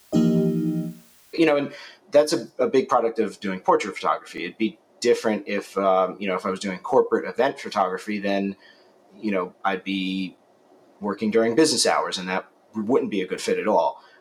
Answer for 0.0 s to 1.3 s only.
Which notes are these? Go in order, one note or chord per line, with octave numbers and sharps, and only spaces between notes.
E3 F3 A#3 D#4 G4 D#5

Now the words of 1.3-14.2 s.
You know, and that's a, a big product of doing portrait photography. It'd be different if um, you know if I was doing corporate event photography, then you know I'd be working during business hours, and that wouldn't be a good fit at all.